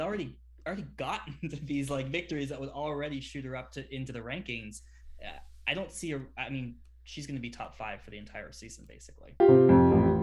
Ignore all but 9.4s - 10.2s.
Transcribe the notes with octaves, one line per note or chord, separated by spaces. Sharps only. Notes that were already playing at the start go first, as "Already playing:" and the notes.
Already playing: F4 G4
C3
F2
A1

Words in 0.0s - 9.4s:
already already gotten to these like victories that would already shoot her up to into the rankings. Uh, I don't see her. I mean, she's going to be top five for the entire season, basically.